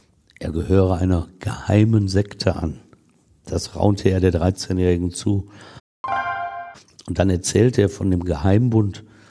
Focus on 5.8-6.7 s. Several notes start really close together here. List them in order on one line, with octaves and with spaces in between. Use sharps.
C6 G5 F5 G6